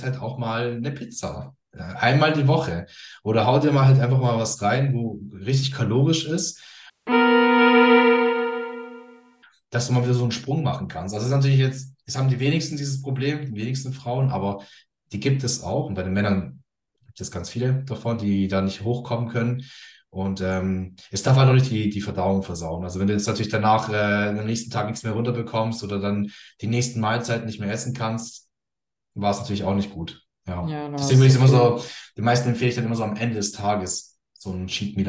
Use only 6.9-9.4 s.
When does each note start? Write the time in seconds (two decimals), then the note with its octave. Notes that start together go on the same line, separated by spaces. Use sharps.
7.07 B3 A#4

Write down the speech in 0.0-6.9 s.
halt auch mal eine Pizza. Äh, Einmal die Woche. Oder hau dir mal halt einfach mal was rein, wo richtig kalorisch ist,